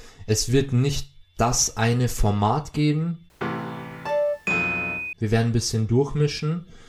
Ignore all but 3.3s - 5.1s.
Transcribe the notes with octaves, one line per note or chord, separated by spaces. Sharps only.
A1 C3 E3
A4 D5 A5
B1 F2 A#3 D#4 D#7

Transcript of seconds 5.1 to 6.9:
Wir werden ein bisschen durchmischen.